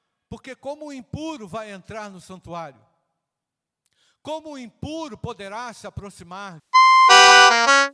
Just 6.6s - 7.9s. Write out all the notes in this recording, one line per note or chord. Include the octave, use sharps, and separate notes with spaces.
C6
G4 B4 F#5
A#3
C#4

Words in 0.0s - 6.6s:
Porque, como o impuro vai entrar no santuário? Como o impuro poderá se aproximar